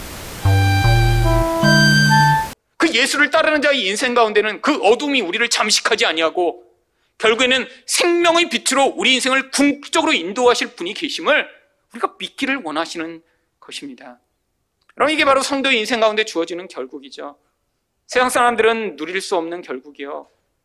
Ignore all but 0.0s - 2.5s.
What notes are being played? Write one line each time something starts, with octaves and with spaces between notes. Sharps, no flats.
G2 G5
E1 A#2
E4
D3 G#3 G6
A5